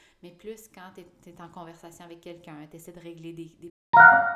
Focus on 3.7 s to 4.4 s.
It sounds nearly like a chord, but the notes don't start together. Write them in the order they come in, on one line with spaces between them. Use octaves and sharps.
A#5 F5 F#5